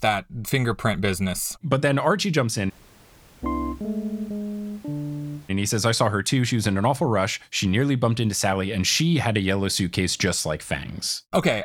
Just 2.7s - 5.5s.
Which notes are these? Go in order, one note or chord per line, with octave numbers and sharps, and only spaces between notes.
C2 B3 D4 E4 C6
G#3 A3
G#3
D3 D4